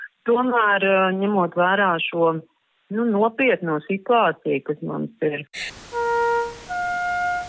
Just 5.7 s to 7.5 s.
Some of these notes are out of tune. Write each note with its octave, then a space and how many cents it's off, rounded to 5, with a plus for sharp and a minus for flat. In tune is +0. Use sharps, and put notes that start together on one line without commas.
A#4 +10
F5 +30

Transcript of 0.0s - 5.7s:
Tomēr, ņemot vērā šo nu, nopietno situāciju, kas mums ir.